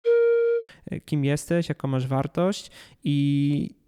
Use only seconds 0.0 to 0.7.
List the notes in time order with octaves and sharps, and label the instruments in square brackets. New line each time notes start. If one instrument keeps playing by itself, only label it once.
[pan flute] A#4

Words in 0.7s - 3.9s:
e, kim jesteś, jaką masz wartość i